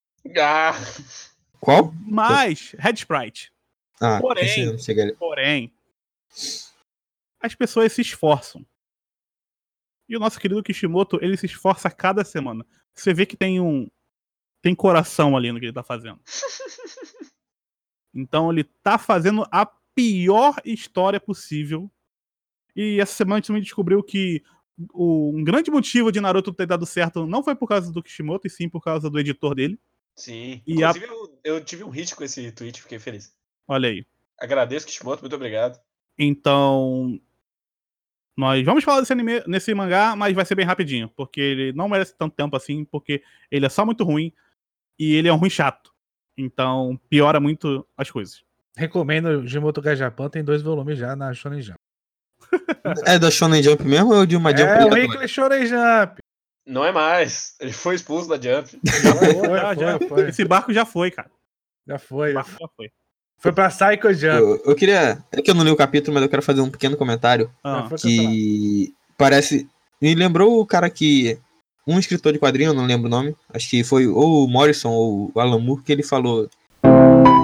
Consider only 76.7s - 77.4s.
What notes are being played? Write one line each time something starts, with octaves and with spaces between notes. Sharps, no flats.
C3 E3 A3 C4 E4
B5